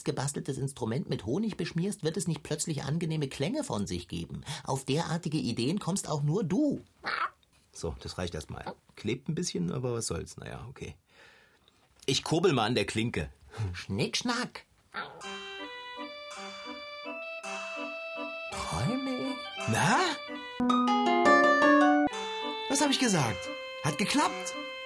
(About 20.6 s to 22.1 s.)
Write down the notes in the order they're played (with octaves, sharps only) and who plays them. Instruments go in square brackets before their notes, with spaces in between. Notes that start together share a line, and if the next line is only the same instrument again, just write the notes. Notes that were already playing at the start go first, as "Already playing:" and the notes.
Already playing: [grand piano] B3
[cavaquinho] D#6
G#4
F4
[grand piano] C#4 [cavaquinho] D5
[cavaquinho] D5
[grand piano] D4 [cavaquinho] C#5
[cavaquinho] F#5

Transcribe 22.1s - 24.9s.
Was habe ich gesagt? Hat geklappt.